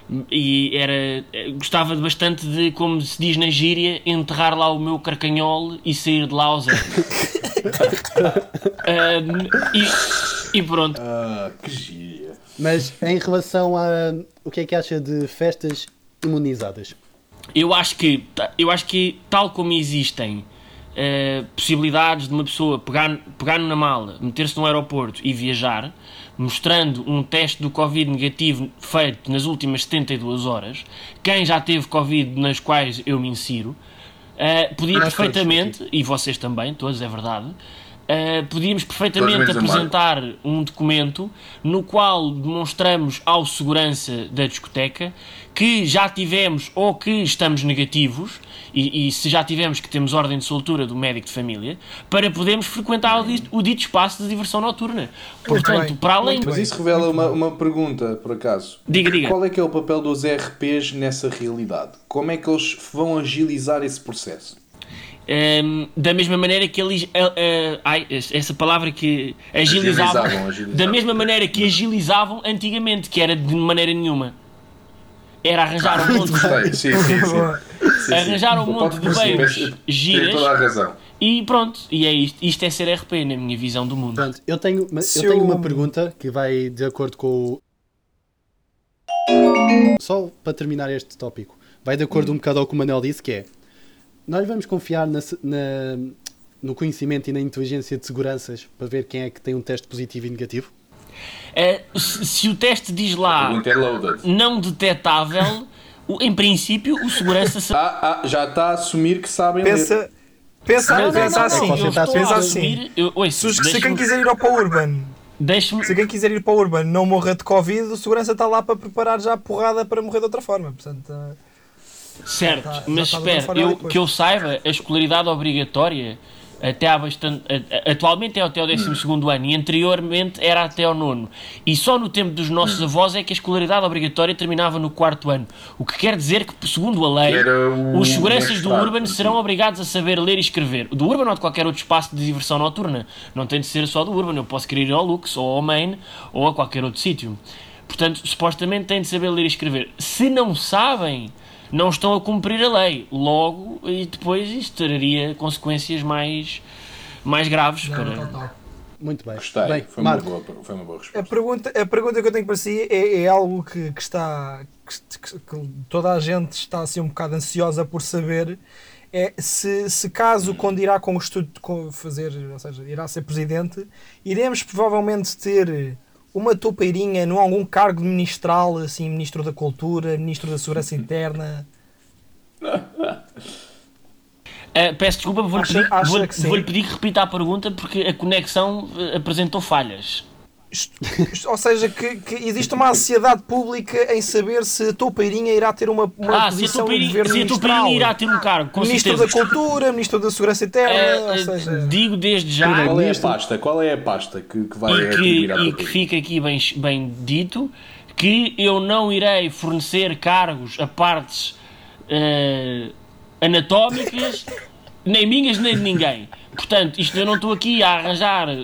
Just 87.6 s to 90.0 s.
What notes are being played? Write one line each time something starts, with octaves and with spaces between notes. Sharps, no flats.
F5 G5
B3 F4 G#4 D5 E5 F5
C#5 A#5 D6
A3 C#4 F5
A3 B3 A#4 C5
G#3 D5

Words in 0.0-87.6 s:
E era. eh, Gostava de bastante de, como se diz na gíria, enterrar lá o meu carcanhol e sair de lá ao zero. Ahm, e, e pronto. Ah, que gíria. Mas em relação a. O que é que acha de festas imunizadas? Eu acho que, eu acho que tal como existem eh, possibilidades de uma pessoa pegar, pegar na mala, meter-se no aeroporto e viajar, mostrando um teste do Covid negativo feito nas últimas 72 horas, quem já teve Covid nas quais eu me insiro, eh, podia perfeitamente, e vocês também, todos, é verdade, eh, podíamos perfeitamente apresentar um documento no qual demonstramos ao segurança da discoteca que já tivemos ou que estamos negativos e, e se já tivemos que temos ordem de soltura do médico de família para podermos frequentar o dito, o dito espaço de diversão noturna. Portanto, bem, para além Mas isso revela uma, uma pergunta, por acaso. Diga, diga. Qual é que é o papel dos RPs nessa realidade? Como é que eles vão agilizar esse processo? Hum, da mesma maneira que eles. ah, ai, essa palavra que agilizavam. Agilizavam, agilizavam. Da mesma maneira que agilizavam antigamente, que era de maneira nenhuma. Era arranjar um monte de sim. Arranjar um monte de tem giras. toda a razão. e pronto. E é isto. Isto é ser RP na minha visão do mundo. Pronto, eu tenho, eu tenho uma pergunta que vai de acordo com o.